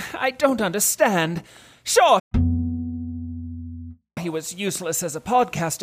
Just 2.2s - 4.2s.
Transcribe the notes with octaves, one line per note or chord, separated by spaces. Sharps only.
F2 B3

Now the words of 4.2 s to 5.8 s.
he was useless as a podcast